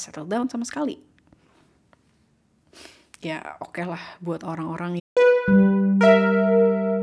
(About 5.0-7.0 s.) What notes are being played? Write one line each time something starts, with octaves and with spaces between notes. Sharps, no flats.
B4
G3
A#4 E5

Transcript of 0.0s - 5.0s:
settle down sama sekali. Ya oke okay lah buat orang-orang